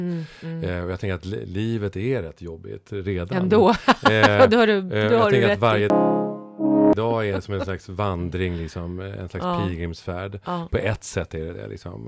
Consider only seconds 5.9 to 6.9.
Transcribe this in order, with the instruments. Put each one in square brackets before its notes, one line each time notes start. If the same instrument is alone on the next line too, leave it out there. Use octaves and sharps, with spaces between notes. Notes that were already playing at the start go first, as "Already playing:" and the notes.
Already playing: [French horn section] C#3 F3 G#3 D#4
C#3 G#3 D#4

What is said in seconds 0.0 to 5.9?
Mm. Mm. Eh, och jag tänker att li, livet är rätt jobbigt redan. Ändå. Eh, då har du, eh, då jag har tänker att varje i.